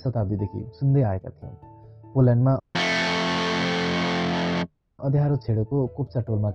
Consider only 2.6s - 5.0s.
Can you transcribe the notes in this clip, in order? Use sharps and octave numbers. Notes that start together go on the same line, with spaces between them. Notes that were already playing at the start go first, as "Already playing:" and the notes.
F2 A3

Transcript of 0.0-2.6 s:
शताब्दीदेखि सुन्दै आएका थियौँ। पोल्यान्डमा